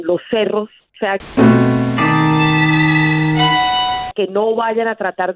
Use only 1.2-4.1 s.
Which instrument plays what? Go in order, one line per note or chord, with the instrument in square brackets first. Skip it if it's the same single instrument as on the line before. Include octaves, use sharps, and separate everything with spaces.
[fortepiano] B2 A3 C4
[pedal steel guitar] D#3 G#4 D5 [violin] A5 B6
[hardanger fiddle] F#5 B5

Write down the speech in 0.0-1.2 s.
los cerros, o sea,